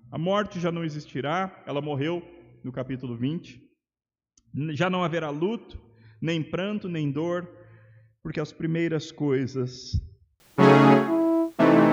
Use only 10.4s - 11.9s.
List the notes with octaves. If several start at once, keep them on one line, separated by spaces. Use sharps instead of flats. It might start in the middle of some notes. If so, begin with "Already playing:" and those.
C#3 F#3 A3 C#4 D#4 G#4
E4
C3 E3 A3 D#4